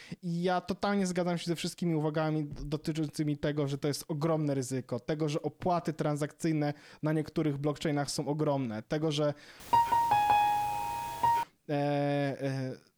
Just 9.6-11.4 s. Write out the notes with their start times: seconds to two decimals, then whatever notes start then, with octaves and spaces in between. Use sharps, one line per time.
9.73 A#5
9.92 A#5
10.11 G#5
10.30 G#5
11.23 A#5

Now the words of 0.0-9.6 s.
I ja totalnie zgadzam się ze wszystkimi uwagami dotyczącymi tego, że to jest ogromne ryzyko, tego, że opłaty transakcyjne na niektórych blockchainach są ogromne, tego, że